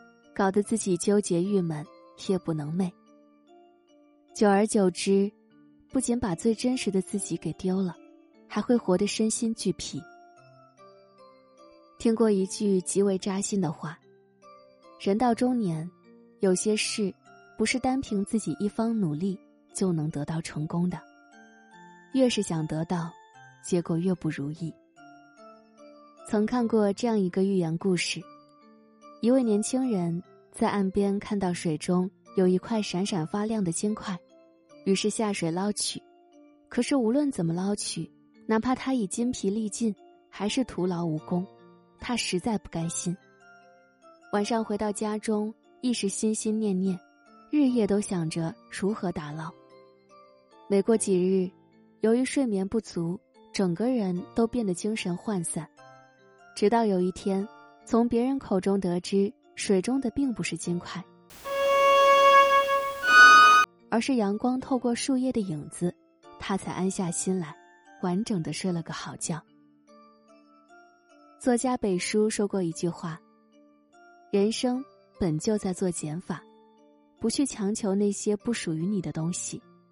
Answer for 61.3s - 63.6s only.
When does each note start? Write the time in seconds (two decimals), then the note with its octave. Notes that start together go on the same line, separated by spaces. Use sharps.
61.49 C#5
63.05 D#6 F#6